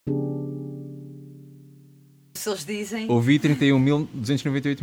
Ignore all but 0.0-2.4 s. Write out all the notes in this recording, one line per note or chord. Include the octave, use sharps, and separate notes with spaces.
C#3 F3 B3 D4 G4 G#4